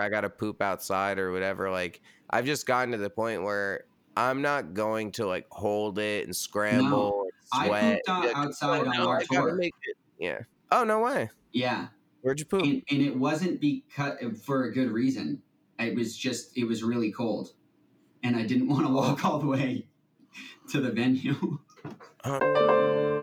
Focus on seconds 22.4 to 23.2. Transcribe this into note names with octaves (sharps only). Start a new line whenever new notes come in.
D3 C5
A3 D5
C5
D3
D3